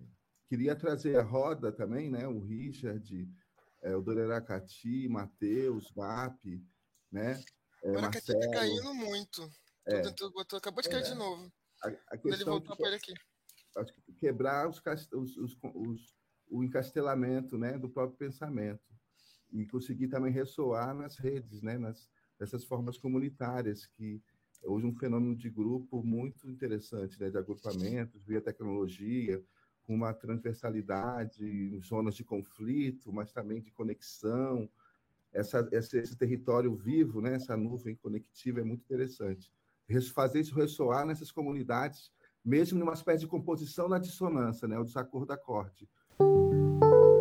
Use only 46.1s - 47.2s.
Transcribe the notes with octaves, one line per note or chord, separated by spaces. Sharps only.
D3 G4
F#2
D3
F#2
D3 A4
B4
A4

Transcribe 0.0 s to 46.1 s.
Queria trazer a roda também, né? O Richard, é, o Doreracati, Matheus, VAP, né? É, que tá caindo muito. É. Tô, acabou de cair é. de novo. A, a ele voltou para ele aqui. Quebrar os, os, os, os, o encastelamento né, do próprio pensamento. E conseguir também ressoar nas redes, né, nas, nessas formas comunitárias, que hoje um fenômeno de grupo muito interessante, né, de agrupamentos, via tecnologia, com uma transversalidade, zonas de conflito, mas também de conexão, essa, esse, esse, território vivo, né, essa nuvem conectiva é muito interessante. Fazer isso ressoar nessas comunidades, mesmo numa espécie de composição na dissonância, né, o desacordo acorde.